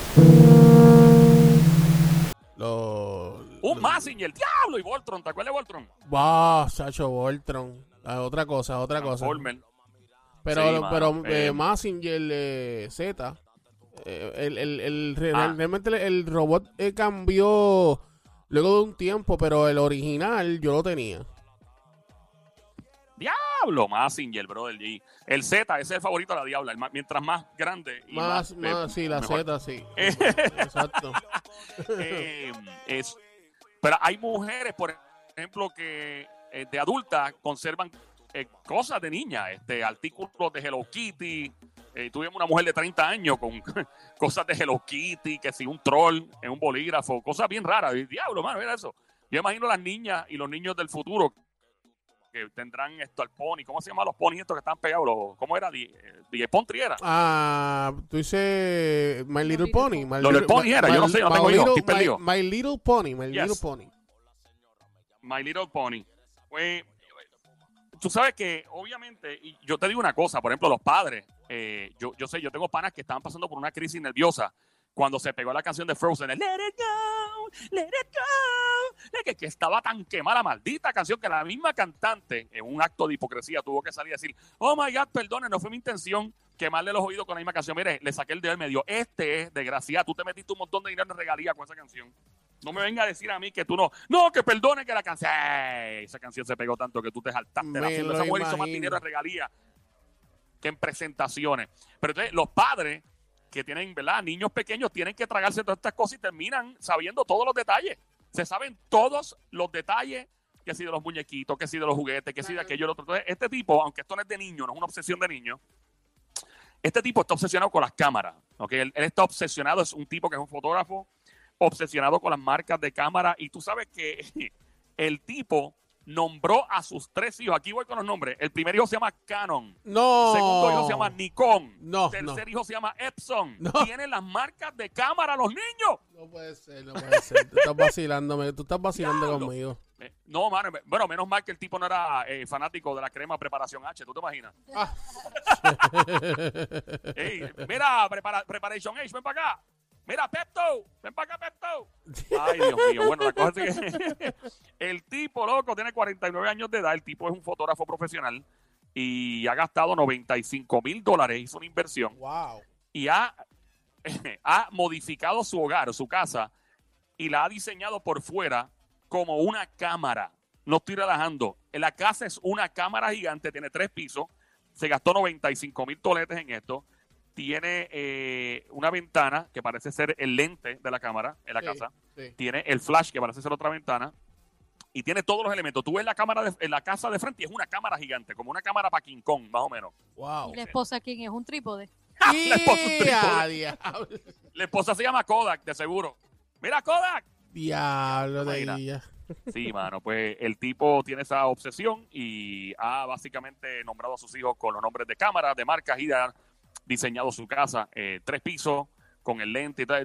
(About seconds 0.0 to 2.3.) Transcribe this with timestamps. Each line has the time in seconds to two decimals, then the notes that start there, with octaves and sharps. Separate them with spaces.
0.17 D3 E3 A#3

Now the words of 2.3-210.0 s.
Lo, Un Massinger, diablo, y Voltron, ¿te acuerdas de Voltron? Wow, Sacho Voltron. Ah, otra cosa, otra cosa. Pero, Sí, pero eh, eh. Massinger eh, Z, eh, el, el, Ah. realmente el, robot eh, cambió luego de un tiempo, pero el original yo lo tenía. Diablo, Massinger, brother. Y el Z, ese es el favorito de la diabla. el más- mientras más grande. Y Más, más, más, eh, sí, la mejor. Z, sí. Exacto. Eh, es- pero hay mujeres, por ejemplo, que de adultas conservan eh, cosas de niña, este, artículos de Hello Kitty. Eh, tuvimos una mujer de 30 años con cosas de Hello Kitty, que si un troll en un bolígrafo, cosas bien raras. Y, Diablo, mano, mira eso. Yo imagino las niñas y los niños del futuro que tendrán esto al pony. ¿Cómo se llaman los ponis estos que están pegados? Los- ¿Cómo era? Die, eh, Die Pontri era. Ah, tú dices My Little Pony. My Lo Little- Pony era, My- yo no sé, no tengo hijos, Little-. My, My Little Pony, My Yes. Little Pony. My Little Pony. Pues, tú sabes que, obviamente, y yo te digo una cosa, por ejemplo, los padres, eh, yo, yo sé, yo tengo panas que estaban pasando por una crisis nerviosa cuando se pegó la canción de Frozen, el Let It Go, Let It Go, que, que estaba tan quemada la maldita canción que la misma cantante, en un acto de hipocresía, tuvo que salir a decir, oh my God, perdone, no fue mi intención quemarle los oídos con la misma canción. Mire, le saqué el dedo y me dio, este es desgraciado, tú te metiste un montón de dinero en regalía con esa canción. No me venga a decir a mí que tú no. No, que perdone que la canción. Esa canción se pegó tanto que tú te saltaste la Esa mujer hizo más imagino. dinero en regalía que en presentaciones. Pero entonces, los padres que tienen, ¿verdad? Niños pequeños tienen que tragarse todas estas cosas y terminan sabiendo todos los detalles. Se saben todos los detalles. Que si de los muñequitos, que si de los juguetes, que si de aquello, lo otro. Entonces, este tipo, aunque esto no es de niño, no es una obsesión de niño, este tipo está obsesionado con las cámaras. ¿ok? Él, él está obsesionado, es un tipo que es un fotógrafo, obsesionado con las marcas de cámara. Y tú sabes que el tipo nombró a sus tres hijos. Aquí voy con los nombres. El primer hijo se llama Canon. No. Segundo hijo se llama Nikon. No, Tercer no. hijo se llama Epson. No. Tienen las marcas de cámara los niños. No puede ser, no puede ser. Tú estás vacilándome, tú estás vacilando conmigo. Eh, No, mano. Bueno, menos mal que el tipo no era eh, fanático de la crema preparación H. ¿Tú te imaginas? Ah. Ey, mira, prepara- Preparation H, ven para acá. Mira, Pepto, ven para acá, Pepto. Ay, Dios mío. Bueno, la cosa es que el tipo, loco, tiene 49 años de edad. El tipo es un fotógrafo profesional y ha gastado 95 mil dólares. Hizo una inversión Wow. y ha, ha modificado su hogar, su casa, y la ha diseñado por fuera como una cámara. No estoy relajando. La casa es una cámara gigante, tiene tres pisos. Se gastó 95 mil toletes en esto. Tiene eh, una ventana que parece ser el lente de la cámara en la Sí, casa. sí. Tiene el flash que parece ser otra ventana. Y tiene todos los elementos. Tú ves la cámara de- en la casa de frente y es una cámara gigante, como una cámara para King Kong, más o menos. Wow. ¿Y la esposa quién es? ¿Un trípode? La esposa es un ¡Ya, trípode. La esposa se llama Kodak, de seguro. Mira, Kodak. Diablo de ella. Sí, mano, pues el tipo tiene esa obsesión y ha básicamente nombrado a sus hijos con los nombres de cámaras, de marcas y ha diseñado su casa, eh, tres pisos, con el lente y tal.